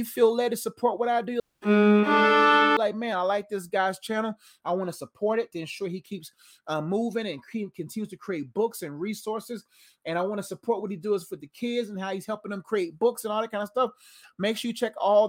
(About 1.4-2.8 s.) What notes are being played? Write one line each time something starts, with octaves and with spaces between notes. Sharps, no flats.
G#3
D4 A4